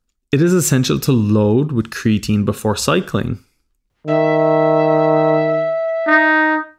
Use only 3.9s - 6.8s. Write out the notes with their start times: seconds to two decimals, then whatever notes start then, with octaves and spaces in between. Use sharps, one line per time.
4.07 D#3 E5
6.08 D#4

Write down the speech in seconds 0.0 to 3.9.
it is essential to load with creatine before cycling.